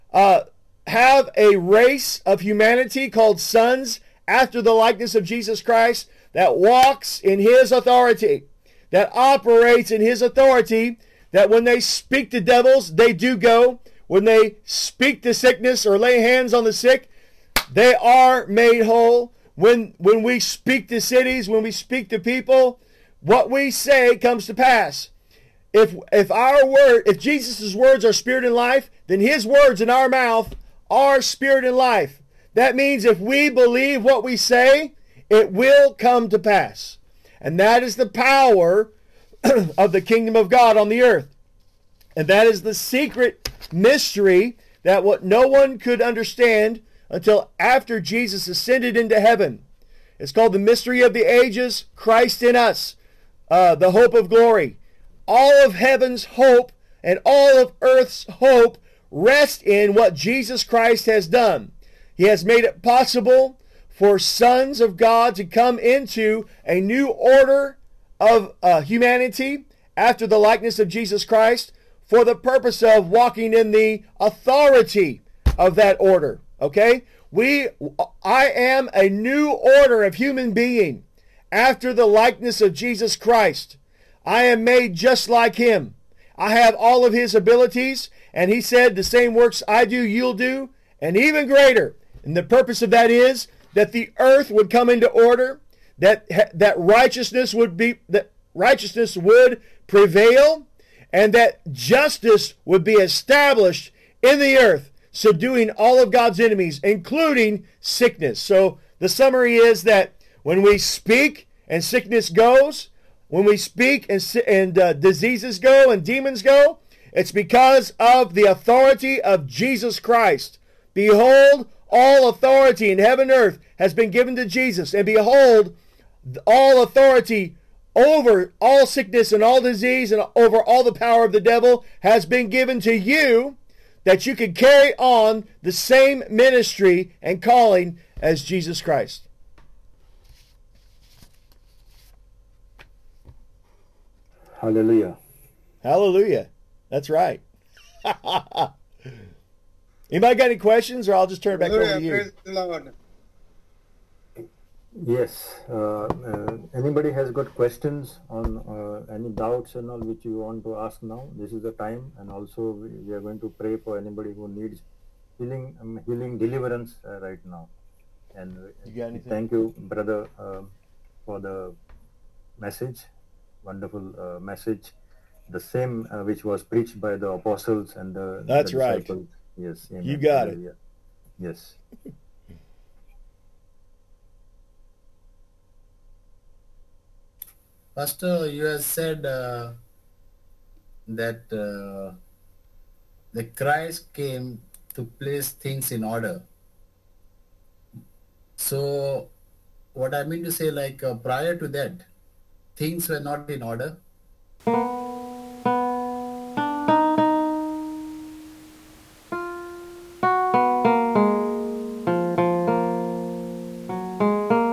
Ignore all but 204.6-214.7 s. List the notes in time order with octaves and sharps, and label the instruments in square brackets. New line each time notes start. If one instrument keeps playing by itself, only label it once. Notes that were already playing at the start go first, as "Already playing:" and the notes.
[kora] A#3
B3
B3
D4
D#4
D#4
F4
F#4
B3
A#3
G#3
F3
F3
A#3
F#3
G#3
A#3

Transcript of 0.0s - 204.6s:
uh, have a race of humanity called sons after the likeness of Jesus Christ that walks in his authority, that operates in his authority, that when they speak to devils, they do go. When they speak to sickness or lay hands on the sick, they are made whole. When, when we speak to cities, when we speak to people, what we say comes to pass. If, if our word, if Jesus' words are spirit and life, then his words in our mouth are spirit and life. That means if we believe what we say, it will come to pass. And that is the power of the kingdom of God on the earth. And that is the secret mystery that what no one could understand until after Jesus ascended into heaven. It's called the mystery of the ages, Christ in us, uh, the hope of glory. All of heaven's hope and all of earth's hope rest in what Jesus Christ has done. He has made it possible for sons of God to come into a new order of uh, humanity after the likeness of Jesus Christ for the purpose of walking in the authority of that order. Okay? We I am a new order of human being after the likeness of Jesus Christ. I am made just like him. I have all of his abilities and he said the same works I do you'll do and even greater. And the purpose of that is that the earth would come into order, that that righteousness would be that righteousness would prevail, and that justice would be established in the earth, subduing all of God's enemies, including sickness. So the summary is that when we speak and sickness goes, when we speak and, and uh, diseases go and demons go, it's because of the authority of Jesus Christ. Behold, all authority in heaven and earth has been given to Jesus. And behold, all authority over all sickness and all disease and over all the power of the devil has been given to you that you can carry on the same ministry and calling as Jesus Christ. Hallelujah. Hallelujah. That's right. Anybody got any questions, or I'll just turn it back over to you. Yes. Uh, uh, anybody has got questions on uh, any doubts and all which you want to ask now? This is the time, and also we, we are going to pray for anybody who needs healing, um, healing deliverance uh, right now. And you thank you, brother, um, for the message. Wonderful uh, message. The same uh, which was preached by the apostles and the. That's the right. Yes. Amen. You got it. Yes. Pastor, you have said uh, that uh, the Christ came to place things in order. So, what I mean to say, like uh, prior to that, things were not in order.